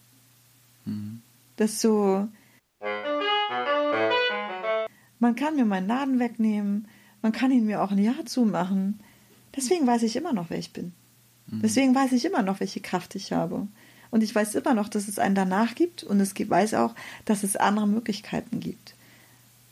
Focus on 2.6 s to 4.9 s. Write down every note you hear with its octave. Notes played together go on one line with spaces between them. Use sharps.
G#2
D4
G#4
B2
D4
A2
B4
G#3
F#3
A3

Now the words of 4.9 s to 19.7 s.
man kann mir meinen Laden wegnehmen, man kann ihn mir auch ein Jahr zumachen. Deswegen weiß ich immer noch, wer ich bin. Mhm. Deswegen weiß ich immer noch, welche Kraft ich habe. Und ich weiß immer noch, dass es einen danach gibt und es weiß auch, dass es andere Möglichkeiten gibt.